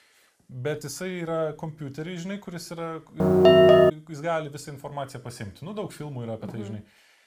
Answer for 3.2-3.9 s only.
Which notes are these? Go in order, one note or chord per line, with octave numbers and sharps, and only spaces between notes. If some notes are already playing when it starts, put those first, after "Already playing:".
Already playing: G#1 F#2 D#3 F#3
G#1 E5
D#5